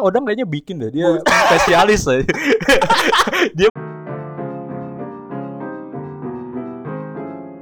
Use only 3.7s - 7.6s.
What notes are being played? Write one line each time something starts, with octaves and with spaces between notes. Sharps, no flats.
D#3 F#3 A3
D3 F3 A3 D4
C#3 F3 G#3
E2 C#3 F3 G#3
G3 A#3 D4
C#3 F3 G#3 C#4
G3 C4 D#4 G4 C5
F2 D3 G3 A#3
E2 B2 F#3 A#3
B2 G3 B3 E4
D#3 G#3 C4
F3 A3 C#4 E4 G#4